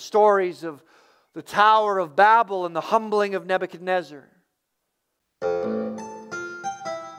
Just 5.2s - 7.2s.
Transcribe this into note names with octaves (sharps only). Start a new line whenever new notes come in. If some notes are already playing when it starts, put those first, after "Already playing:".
F2
A1
A5
F4
G5
E4